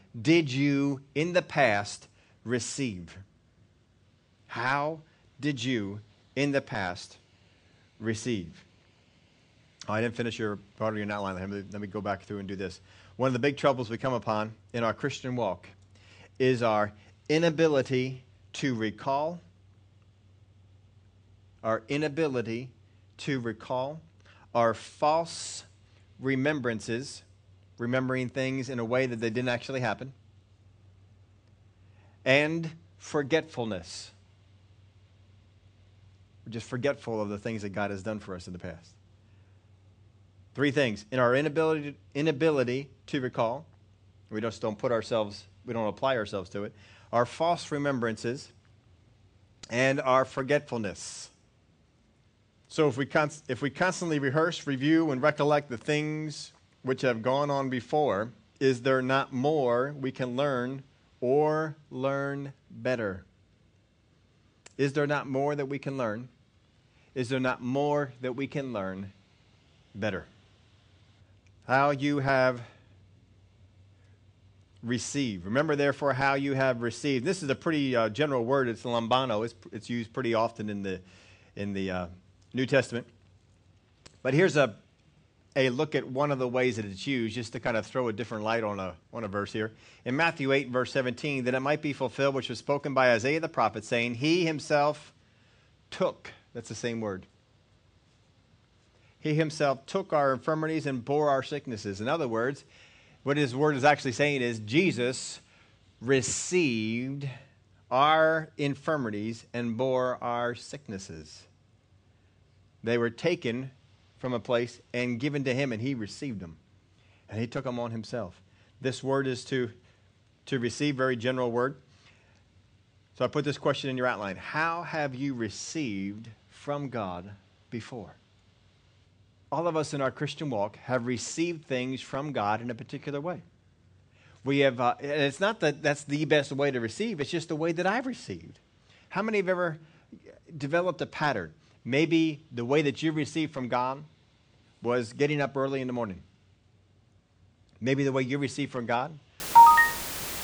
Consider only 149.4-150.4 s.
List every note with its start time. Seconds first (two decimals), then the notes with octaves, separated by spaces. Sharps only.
149.55 A#5
149.66 D#6
149.77 A#6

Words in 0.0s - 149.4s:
did you in the past receive? How did you in the past receive? Oh, I didn't finish your part of your outline. Let me, let me go back through and do this. One of the big troubles we come upon in our Christian walk is our inability to recall, our inability to recall, our false remembrances, remembering things in a way that they didn't actually happen, and forgetfulness. We're just forgetful of the things that God has done for us in the past. Three things. In our inability, inability to recall, we just don't put ourselves, we don't apply ourselves to it, our false remembrances, and our forgetfulness. So if we, const- if we constantly rehearse, review, and recollect the things which have gone on before, is there not more we can learn or learn better? Is there not more that we can learn? Is there not more that we can learn better? How you have received. Remember, therefore, how you have received. This is a pretty uh, general word. It's lambano. It's, it's used pretty often in the, in the uh, New Testament. But here's a, a look at one of the ways that it's used, just to kind of throw a different light on a, on a verse here. In Matthew 8, verse 17, that it might be fulfilled, which was spoken by Isaiah the prophet, saying, He himself took, that's the same word, he himself took our infirmities and bore our sicknesses. In other words, what his word is actually saying is Jesus received our infirmities and bore our sicknesses. They were taken from a place and given to him, and he received them. And he took them on himself. This word is to, to receive, very general word. So I put this question in your outline How have you received from God before? All of us in our Christian walk have received things from God in a particular way. We have, uh, it's not that that's the best way to receive, it's just the way that I've received. How many have ever developed a pattern? Maybe the way that you received from God was getting up early in the morning. Maybe the way you received from God